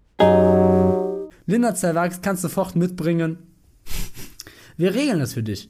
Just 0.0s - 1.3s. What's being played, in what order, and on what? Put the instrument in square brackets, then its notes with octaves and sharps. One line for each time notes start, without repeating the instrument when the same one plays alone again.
[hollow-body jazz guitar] F#2 G#4 [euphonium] F#3 [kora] D#4 [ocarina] G4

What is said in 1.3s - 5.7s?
Linda Zerwachs kannst du sofort mitbringen. Wir regeln das für dich.